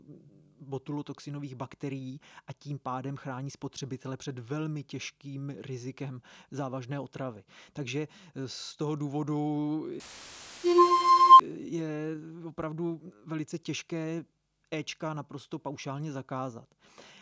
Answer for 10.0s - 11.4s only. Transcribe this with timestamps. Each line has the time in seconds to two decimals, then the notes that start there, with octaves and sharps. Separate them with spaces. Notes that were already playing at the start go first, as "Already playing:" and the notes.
10.64 F4
10.77 C6